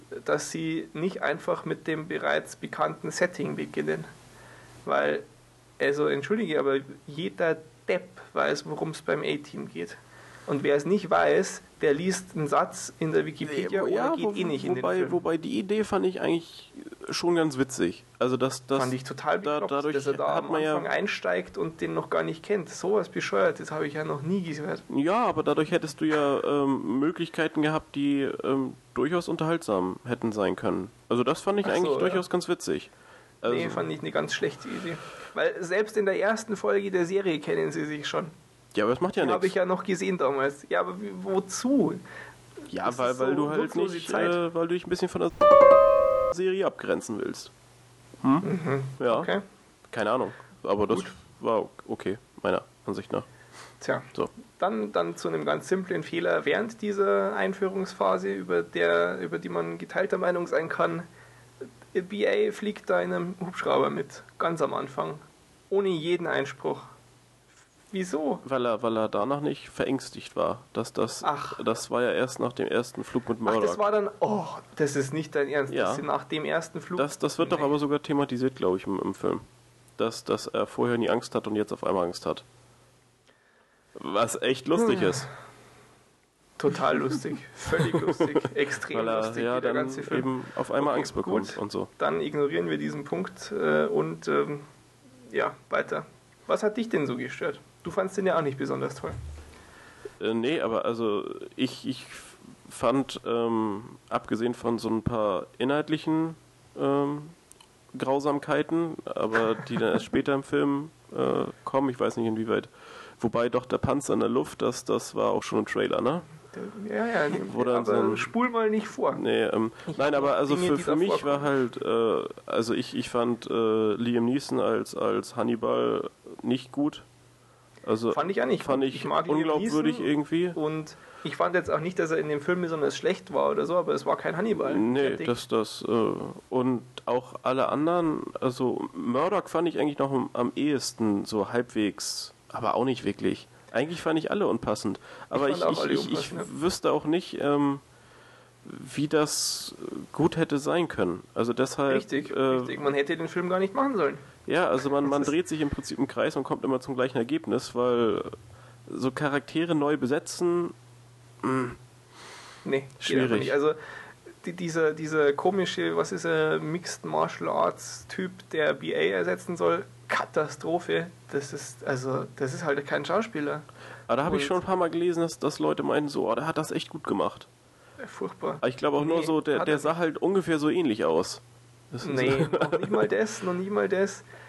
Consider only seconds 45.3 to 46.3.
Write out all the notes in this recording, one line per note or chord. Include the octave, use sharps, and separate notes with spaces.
D5
C#5
C5
D#5